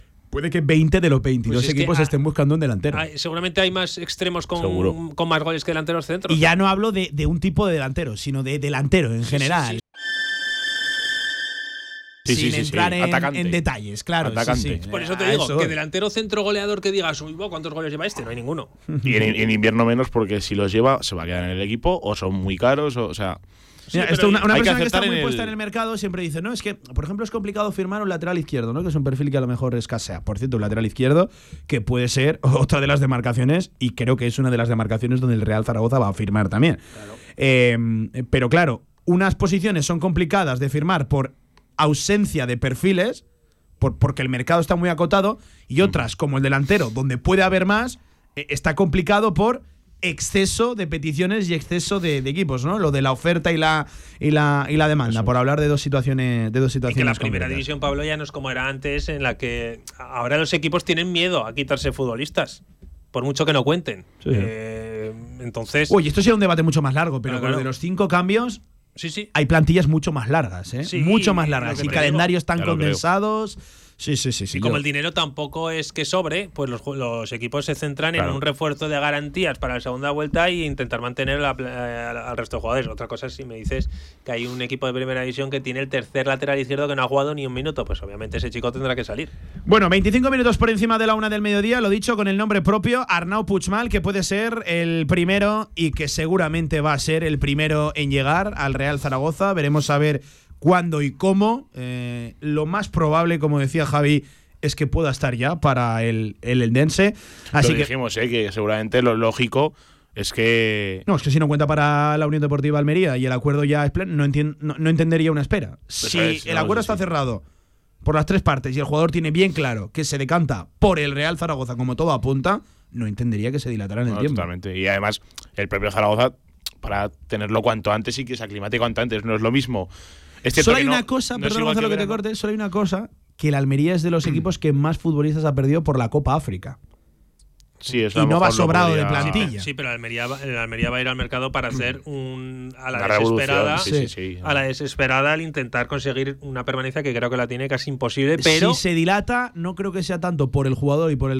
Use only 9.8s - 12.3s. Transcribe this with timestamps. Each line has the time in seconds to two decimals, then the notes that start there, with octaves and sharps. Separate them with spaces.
9.99 G6 A6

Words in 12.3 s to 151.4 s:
sí, sí, sin sí, sí. entrar en, detalles, claro. Atacante. sí. Por eso te digo, eso que delantero centro goleador que digas, uy, ¿cuántos goles lleva este? No hay ninguno. Y en, en invierno menos porque si los lleva se va a quedar en el equipo o son muy caros o, o sea Mira, esto una, una que persona que, está muy puesta en el mercado siempre dice, no, es que, por ejemplo, es complicado firmar un lateral izquierdo, ¿no? Que es un perfil que a lo mejor escasea. Por cierto, un lateral izquierdo que puede ser otra de las demarcaciones y creo que es una de las demarcaciones donde el Real Zaragoza va a firmar también. Eh, pero claro, unas posiciones son complicadas de firmar por ausencia de perfiles, porque el mercado está muy acotado, y otras, como el delantero, donde puede haber más, eh, está complicado por exceso de peticiones y exceso de, equipos, ¿no? Lo de la oferta y la y la, y la demanda, por hablar de dos situaciones de dos situaciones. Y que la primera división, Pablo, ya no es como era antes, en la que ahora los equipos tienen miedo a quitarse futbolistas, por mucho que no cuenten. Eh, entonces. Uy, esto sería un debate mucho más largo, pero con lo de los cinco cambios. Sí, sí. Hay plantillas mucho más largas, ¿eh? mucho más largas. Y calendarios tan condensados. Sí, sí, sí. sí y como el dinero tampoco es que sobre, pues los, equipos se centran en un refuerzo de garantías para la segunda vuelta e intentar mantener al resto de jugadores. Otra cosa es si me dices que hay un equipo de primera división que tiene el tercer lateral izquierdo que no ha jugado ni un minuto, pues obviamente ese chico tendrá que salir. Bueno, 25 minutos por encima de la una del mediodía, lo dicho con el nombre propio, Arnau Puigmal, que puede ser el primero y que seguramente va a ser el primero en llegar al Real Zaragoza. Veremos a ver cuándo y cómo. Eh, lo más probable, como decía Javi, es que pueda estar ya para el, el Endense. Así lo dijimos, eh, que seguramente lo lógico es que. No, es que si no cuenta para la Unión Deportiva Almería y el acuerdo ya es pleno, no, no, entendería una espera. si el acuerdo está cerrado por las tres partes y el jugador tiene bien claro que se decanta por el Real Zaragoza, como todo apunta, no entendería que se dilatara en el tiempo. Totalmente. Y además, el propio Zaragoza, para tenerlo cuanto antes y que se aclimate cuanto antes, no es lo mismo solo hay una cosa, perdón Gonzalo que te corte, solo hay una cosa, que el Almería es de los equipos que más futbolistas ha perdido por la Copa África y no va sobrado de plantilla. Sí, pero el Almería, Almería, va a ir al mercado para hacer un a la, desesperada, a la desesperada al intentar conseguir una permanencia que creo que la tiene casi imposible. Pero si se dilata, no creo que sea tanto por el jugador y por el